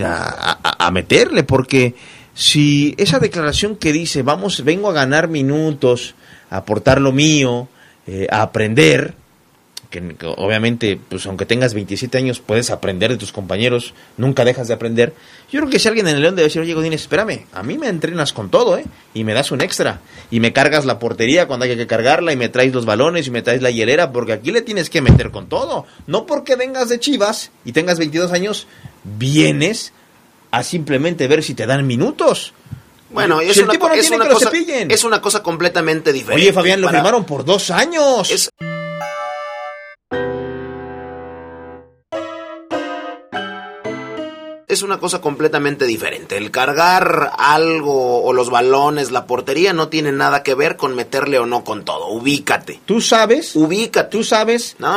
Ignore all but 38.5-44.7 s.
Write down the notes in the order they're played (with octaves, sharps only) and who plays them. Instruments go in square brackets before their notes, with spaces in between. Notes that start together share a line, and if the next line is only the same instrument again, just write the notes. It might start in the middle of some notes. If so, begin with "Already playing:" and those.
[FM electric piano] E3 [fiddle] D5 [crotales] A6 C7
[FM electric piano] F#5 G#5 E6 [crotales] D6 G6 C#7
[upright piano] E2 C3 B4 G6 A#6
[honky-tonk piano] E4 C#5 D#5
D4 D#4 F4 B4 C5 D#5
G3 G#4 F#5 E6 G6 F#7
C3 A3 E4
D#4